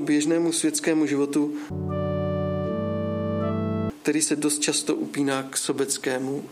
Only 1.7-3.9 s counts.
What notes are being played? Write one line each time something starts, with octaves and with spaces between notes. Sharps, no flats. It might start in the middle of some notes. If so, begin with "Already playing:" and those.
Already playing: F#2 D3 F#3
D5
G2 E3 A3
E5